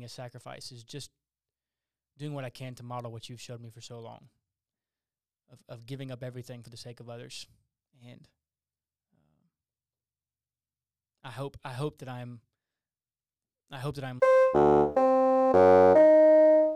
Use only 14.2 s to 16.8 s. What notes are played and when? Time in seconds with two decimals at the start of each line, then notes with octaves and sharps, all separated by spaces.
14.22 C5
14.54 D2
14.97 C4
15.54 F#2
15.95 D#4